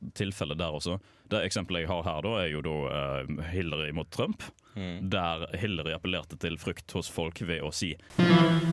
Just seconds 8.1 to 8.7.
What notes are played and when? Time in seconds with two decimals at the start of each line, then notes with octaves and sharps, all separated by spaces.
8.19 F3
8.30 E3